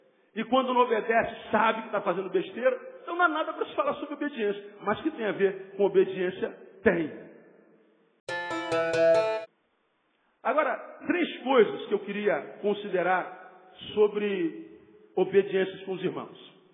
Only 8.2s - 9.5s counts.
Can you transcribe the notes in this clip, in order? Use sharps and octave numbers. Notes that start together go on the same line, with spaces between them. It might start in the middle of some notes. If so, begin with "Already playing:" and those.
F3
E4
E3
E3
A3